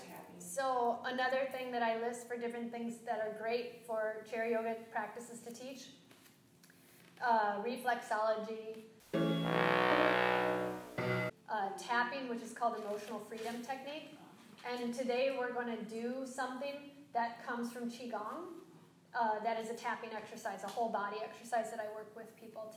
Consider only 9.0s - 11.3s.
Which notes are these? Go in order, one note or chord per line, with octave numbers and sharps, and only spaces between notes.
E3 A3 C#4
B1
D4 D#4
B1 B2